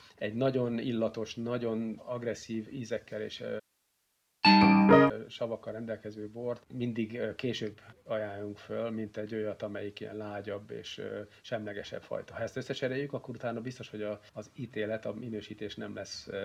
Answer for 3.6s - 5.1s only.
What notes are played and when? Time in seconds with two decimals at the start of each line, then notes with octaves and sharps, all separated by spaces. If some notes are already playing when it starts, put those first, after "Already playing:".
4.45 G3 D#4 A5
4.61 A1 D7
4.89 C#3 A#4 D#5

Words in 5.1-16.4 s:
savakkal rendelkező bort mindig később ajánlunk föl, mint egy olyat, amelyik ilyen lágyabb és semlegesebb fajta. Ha ezt összecseréljük, akkor utána biztos, hogy az ítélet, a minősítés nem lesz